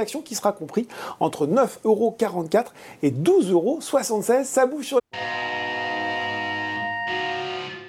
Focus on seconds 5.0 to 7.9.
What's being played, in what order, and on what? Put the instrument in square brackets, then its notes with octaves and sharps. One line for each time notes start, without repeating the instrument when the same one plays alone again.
[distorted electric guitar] G#2 [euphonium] B2 [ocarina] F5 [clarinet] A#5
[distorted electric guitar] G#2 F3 [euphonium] F#4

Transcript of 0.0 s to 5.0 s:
l'action qui sera compris entre 9,44€ et 12,76€. Ça bouge sur